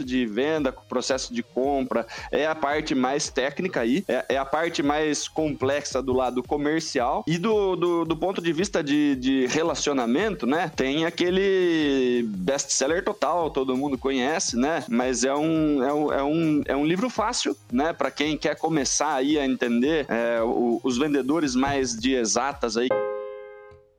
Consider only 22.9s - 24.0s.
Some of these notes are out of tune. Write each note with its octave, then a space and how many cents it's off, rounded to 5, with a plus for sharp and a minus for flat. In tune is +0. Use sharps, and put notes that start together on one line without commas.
G#4 +0 C5 +0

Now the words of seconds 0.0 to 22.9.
de venda, processo de compra, é a parte mais técnica aí, é, é a parte mais complexa do lado comercial e do, do, do ponto de vista de, de relacionamento, né, tem aquele best-seller total, todo mundo conhece, né? Mas é um, é um, é um, é um livro fácil, né? Para quem quer começar aí a entender é, o, os vendedores mais de exatas aí